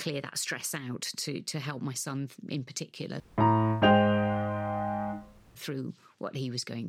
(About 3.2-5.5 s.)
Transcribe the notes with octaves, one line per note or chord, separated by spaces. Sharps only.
A2 A#5
G#2 G#3 C5 D#5 G5 F7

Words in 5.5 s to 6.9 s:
through what he was going